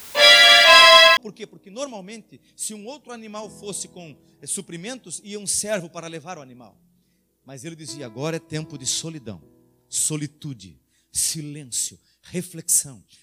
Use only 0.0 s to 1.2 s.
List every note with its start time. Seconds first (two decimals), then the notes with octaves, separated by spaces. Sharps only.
0.16 D5 F5 G#6 B6 D7
0.65 E5 C6 G#6